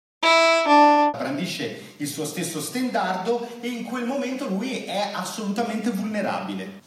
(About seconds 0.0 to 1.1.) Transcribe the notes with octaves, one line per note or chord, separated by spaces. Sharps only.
E4
D4